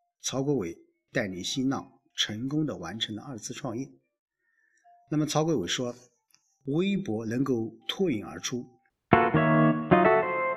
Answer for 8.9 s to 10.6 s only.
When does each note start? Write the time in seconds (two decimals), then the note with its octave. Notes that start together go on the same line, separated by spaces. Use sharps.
9.13 A#3 F4 F#4 A4 B4
9.34 D#3 A#3 C#5 E5
9.91 F#3 D#4 F4 D#5
10.05 F#4 A4 E5
10.23 C5